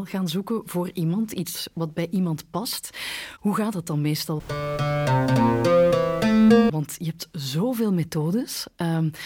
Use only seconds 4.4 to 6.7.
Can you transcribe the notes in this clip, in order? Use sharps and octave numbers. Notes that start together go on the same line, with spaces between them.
D3
D3
C3
C3
A#2
F3
E3
A3
A#3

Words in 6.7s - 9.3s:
Want je hebt zoveel methodes. Um,